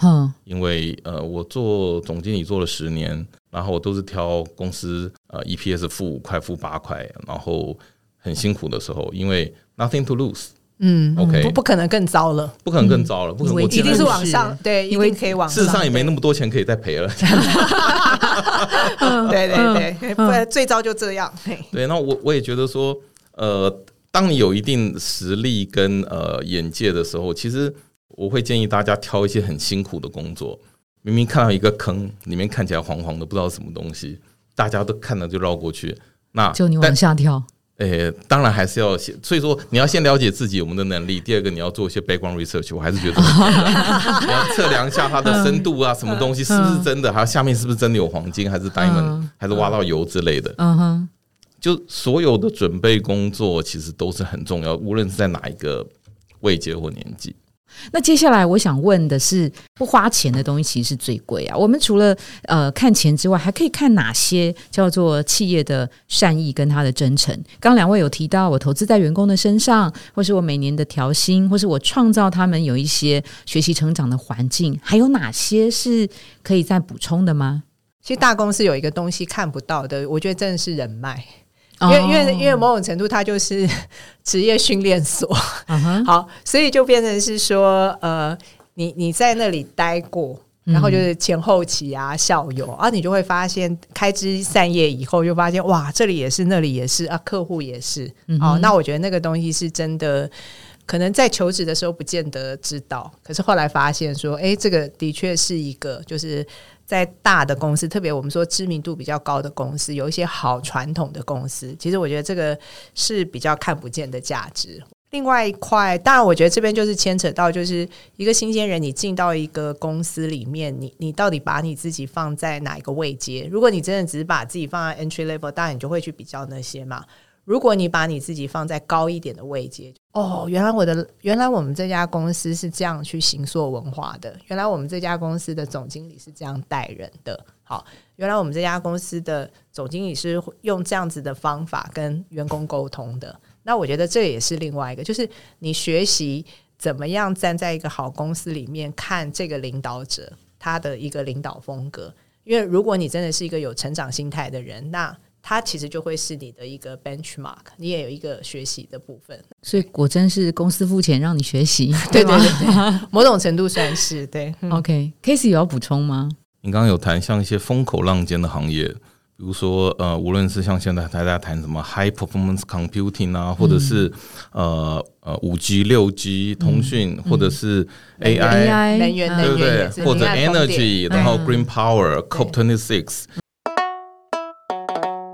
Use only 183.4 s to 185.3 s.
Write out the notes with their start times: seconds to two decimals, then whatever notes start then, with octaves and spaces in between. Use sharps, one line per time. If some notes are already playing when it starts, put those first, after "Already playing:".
183.66 E4
183.77 F#4
184.33 E4
184.70 F#3
184.89 F#3
184.95 E3
185.03 F#3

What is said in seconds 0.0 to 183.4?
嗯，因为呃，我做总经理做了十年，然后我都是挑公司呃 EPS 负五块、负八块，然后 很辛苦的时候，因为 nothing to lose。嗯，OK，不不可能更糟了，不可能更糟了，不可能，一定是往上，对，因为可以往上。事实上也没那么多钱可以再赔了。对对 对，不然最糟就这样。对，那我我也觉得说，呃，当你有一定实力跟呃眼界的时候，其实我会建议大家挑一些很辛苦的工作。明明看到一个坑，里面看起来黄黄的，不知道什么东西，大家都看了就绕过去，那就你往下跳。诶，当然还是要先，所以说你要先了解自己我们的能力。第二个，你要做一些 background research，我还是觉得 你要测量一下它的深度啊，什么东西是不是真的，还有下面是不是真的有黄金，还是 diamond，还是挖到油之类的。嗯哼，就所有的准备工作其实都是很重要，无论是在哪一个未结婚年纪。那接下来我想问的是，不花钱的东西其实是最贵啊。我们除了呃看钱之外，还可以看哪些叫做企业的善意跟他的真诚？刚两位有提到，我投资在员工的身上，或是我每年的调薪，或是我创造他们有一些学习成长的环境，还有哪些是可以再补充的吗？其实大公司有一个东西看不到的，我觉得真的是人脉。因为因为因为某种程度，它就是职业训练所。好，所以就变成是说，呃，你你在那里待过，然后就是前后期啊，校友啊，你就会发现开枝散叶以后，就发现哇，这里也是，那里也是啊，客户也是。哦，那我觉得那个东西是真的，可能在求职的时候不见得知道，可是后来发现说，哎，这个的确是一个就是。在大的公司，特别我们说知名度比较高的公司，有一些好传统的公司，其实我觉得这个是比较看不见的价值。另外一块，当然我觉得这边就是牵扯到，就是一个新鲜人，你进到一个公司里面，你你到底把你自己放在哪一个位阶？如果你真的只是把自己放在 entry level，当然你就会去比较那些嘛。如果你把你自己放在高一点的位阶，哦，原来我的原来我们这家公司是这样去行塑文化的，原来我们这家公司的总经理是这样带人的，好，原来我们这家公司的总经理是用这样子的方法跟员工沟通的。那我觉得这也是另外一个，就是你学习怎么样站在一个好公司里面看这个领导者他的一个领导风格，因为如果你真的是一个有成长心态的人，那 它其实就会是你的一个 benchmark，你也有一个学习的部分。所以果真是公司付钱让你学习，对 对对， 某种程度算是对。OK，Casey 有要补充吗？你刚刚有谈像一些风口浪尖的行业，比 如说呃，无论是像现在大家谈什么 high performance computing 啊，或者是 呃呃五 G、六 G 通讯，或者是 AI，能源对不对？或者 energy，然后 green power、COP twenty six，